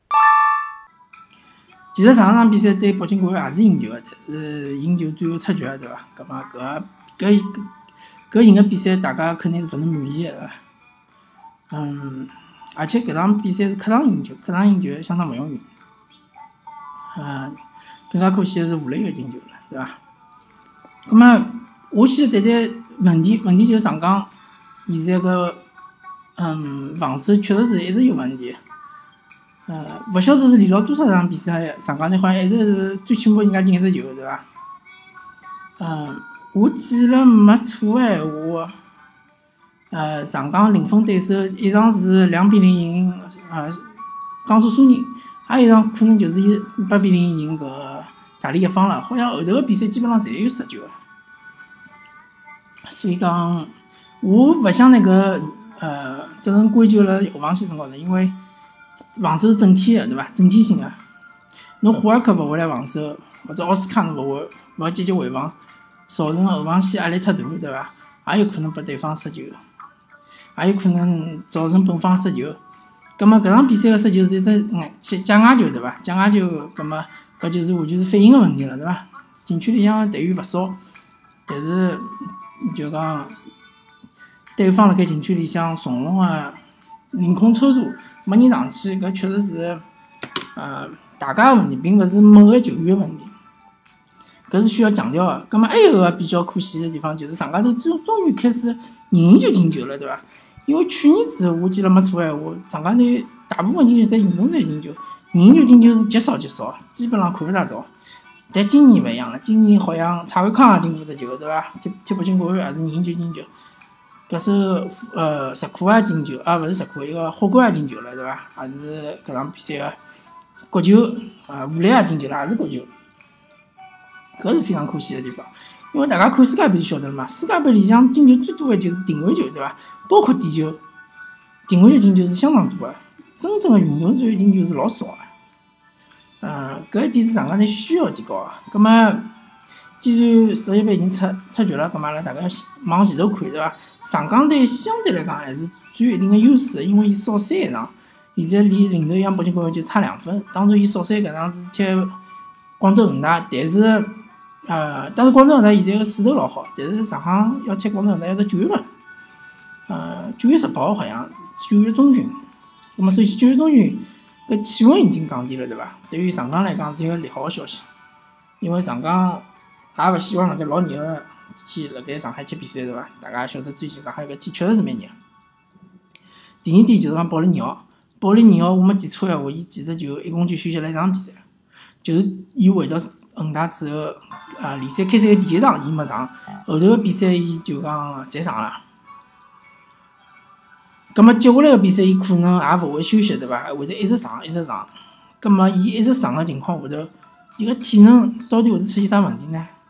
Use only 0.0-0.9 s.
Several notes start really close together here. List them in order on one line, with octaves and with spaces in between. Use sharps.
D6 A5 C#6 E6 A6